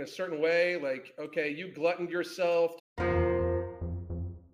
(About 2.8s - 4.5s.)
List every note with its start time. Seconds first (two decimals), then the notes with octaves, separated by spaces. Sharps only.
2.98 F2 C3 F3 A#3
3.12 E2
3.25 F2
3.40 F2
3.81 F2
4.10 F2